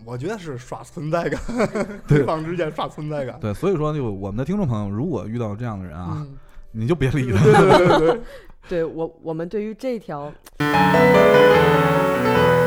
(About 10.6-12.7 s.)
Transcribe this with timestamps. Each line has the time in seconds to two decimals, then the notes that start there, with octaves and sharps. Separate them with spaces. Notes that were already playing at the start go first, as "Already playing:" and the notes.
Already playing: D3
10.73 F#2 G#5
10.94 B3 E5
11.14 G#3 D5
11.34 D3 B4
11.50 G#4
11.54 E2 A4
11.74 C#4
11.95 F#3
12.15 B2
12.25 A4
12.35 E2 B4